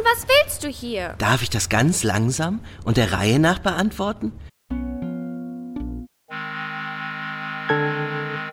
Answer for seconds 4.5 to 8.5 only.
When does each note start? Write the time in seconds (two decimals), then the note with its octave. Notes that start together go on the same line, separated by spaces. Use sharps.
4.70 B1 B3 C#4
5.02 F3 B3 F4
5.76 A#1 D4
6.30 D#3 G#3 C4
7.69 D3 A4 G#6